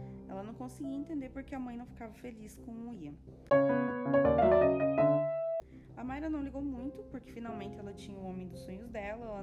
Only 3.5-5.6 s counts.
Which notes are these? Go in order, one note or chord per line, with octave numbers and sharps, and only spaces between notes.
C#3 C#5
B3
B3
C#3
C#5
D#2 D5
F5
F#3 E5
D5
C#3 D#5
C#3 D#5
D3 E5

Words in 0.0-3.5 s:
Ela não conseguia entender porque a mãe não ficava feliz com o Ian.